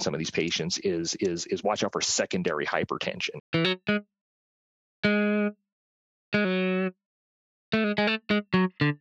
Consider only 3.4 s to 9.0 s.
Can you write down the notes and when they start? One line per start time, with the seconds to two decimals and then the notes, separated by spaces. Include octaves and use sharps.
3.54 E3
3.65 F#3
3.89 G#3
5.05 G#3
6.34 G#3
6.45 F#3
7.73 A3
7.84 G#3
7.98 G#3
8.07 A3
8.31 G#3
8.54 F#3
8.81 D3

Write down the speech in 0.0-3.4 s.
some of these patients is is is watch out for secondary hypertension.